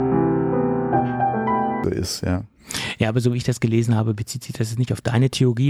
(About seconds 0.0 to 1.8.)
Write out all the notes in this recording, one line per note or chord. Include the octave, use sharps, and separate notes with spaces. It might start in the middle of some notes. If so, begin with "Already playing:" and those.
Already playing: D2 C3
E3
B3
B2 G5
G5
A3
B5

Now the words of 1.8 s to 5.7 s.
ist, ja, ja, aber so wie ich das gelesen habe, bezieht sich das nicht auf deine Theorie,